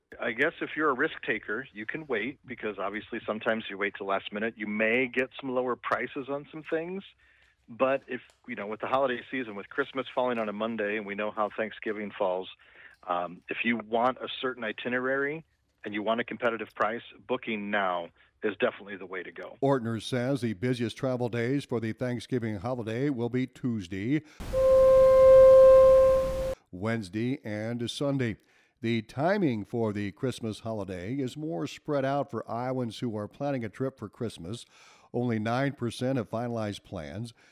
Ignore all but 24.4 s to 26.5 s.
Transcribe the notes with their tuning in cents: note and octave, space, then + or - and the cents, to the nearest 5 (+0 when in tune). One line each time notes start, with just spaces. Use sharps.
C5 +10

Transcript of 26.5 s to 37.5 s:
Wednesday, and Sunday. The timing for the Christmas holiday is more spread out for Iowans who are planning a trip for Christmas. Only 9% have finalized plans.